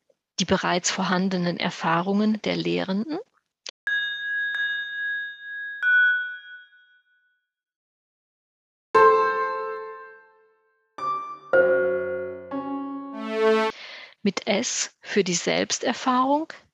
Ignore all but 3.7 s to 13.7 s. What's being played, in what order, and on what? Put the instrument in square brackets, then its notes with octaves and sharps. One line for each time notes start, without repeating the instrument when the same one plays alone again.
[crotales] G#6
G#6
F#6
[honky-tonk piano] A4 [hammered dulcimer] C5
[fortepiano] D6
[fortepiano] F#2 [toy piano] C5
[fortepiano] C#4
[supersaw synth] A3